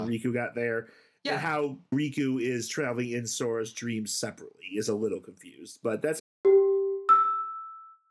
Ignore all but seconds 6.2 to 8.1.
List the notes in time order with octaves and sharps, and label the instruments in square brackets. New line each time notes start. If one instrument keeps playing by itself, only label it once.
[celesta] G4
E6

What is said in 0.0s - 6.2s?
and Riku got there. Yeah. And how Riku is traveling in Sora's dreams separately is a little confused, but that's